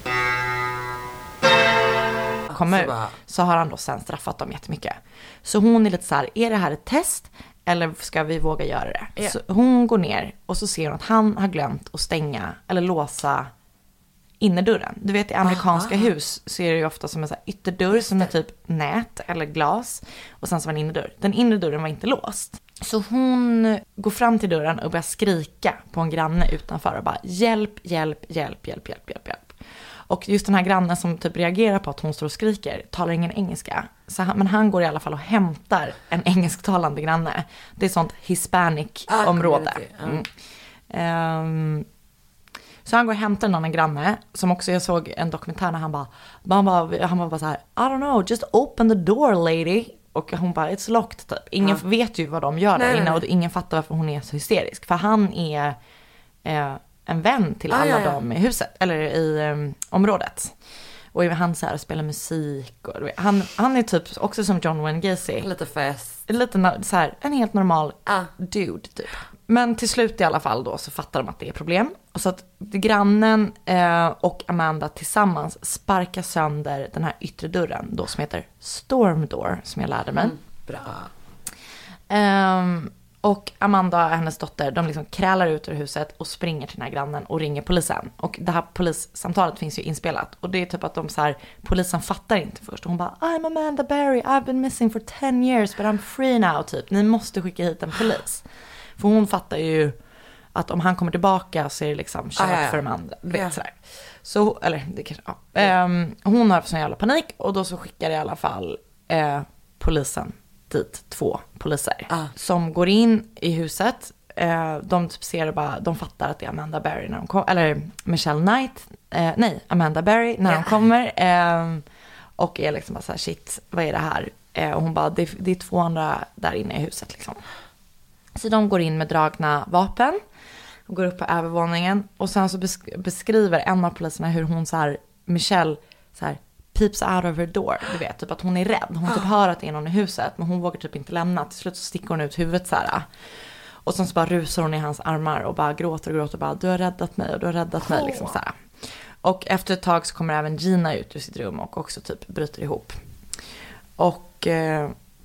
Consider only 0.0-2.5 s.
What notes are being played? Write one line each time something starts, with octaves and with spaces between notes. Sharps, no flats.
B2
B2 A3 C5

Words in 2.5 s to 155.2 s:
och komma ut bara- så har han då sen straffat dem jättemycket. Så hon är lite så här, är det här ett test eller ska vi våga göra det? Ja. Så hon går ner och så ser hon att han har glömt att stänga eller låsa innerdörren. Du vet i amerikanska hus så är det ju ofta som en så ytterdörr som är typ nät eller glas och sen så var en innerdörr. Den inre dörren var inte låst. Så hon går fram till dörren och börjar skrika på en granne utanför och bara hjälp, hjälp, hjälp, hjälp, hjälp, hjälp, hjälp. Och just den här grannen som typ reagerar på att hon står och skriker talar ingen engelska. Så han, men han går i alla fall och hämtar en engelsktalande granne. Det är sånt hispanic-område. Ah, ja. Mm. Ehm, så han går och hämtar en annan granne, som också jag såg en dokumentär när han bara, han bara, han bara så här, I don't know, just open the door lady. Och hon bara, it's locked typ. Ingen vet ju vad de gör där Nej, inne och ingen fattar varför hon är så hysterisk. För han är eh, en vän till Ah, alla ja, ja. dem i huset, eller i eh, området. Och han så här och spelar musik och han, han är typ också som John Wayne Gacy. Lite fest. Lite så här, en helt normal Ah. dude typ. Men till slut i alla fall då så fattar de att det är problem. Och så att grannen eh, och Amanda tillsammans sparkar sönder den här yttre dörren då som heter Storm Door som jag lärde mig. Bra. Ehm, och Amanda och hennes dotter, de liksom krälar ut ur huset och springer till den här grannen och ringer polisen. Och det här polissamtalet finns ju inspelat. Och det är typ att de så här, polisen fattar inte först. Och hon bara, I'm Amanda Berry, I've been missing for 10 years but I'm free now, typ. Ni måste skicka hit en polis. För hon fattar ju att om han kommer tillbaka så är det liksom kört Ah, ja, ja. för de andra. Du vet Ja. sådär. Så, eller det kanske, ja. Ehm, hon har sån jävla panik och då så skickar i alla fall eh, polisen dit två poliser. Ah. Som går in i huset. Eh, de typ ser bara, de fattar att det är Amanda Berry när de kommer, eller Michelle Knight, eh, nej, Amanda Berry när de kommer. Eh, och är liksom bara så här, shit, vad är det här? Eh, och hon bara, det, det är två andra där inne i huset liksom. Så de går in med dragna vapen och går upp på övervåningen. Och sen så besk- beskriver en av poliserna hur hon så här, Michelle, så här, peeps out of her door. Du vet, typ att hon är rädd. Hon typ hör att det är någon i huset, men hon vågar typ inte lämna. Till slut så sticker hon ut huvudet så här. Och sen så bara rusar hon i hans armar och bara gråter och gråter och bara, du har räddat mig och du har räddat mig. Liksom så här. Och efter ett tag så kommer även Gina ut ur sitt rum och också typ bryter ihop. Och eh,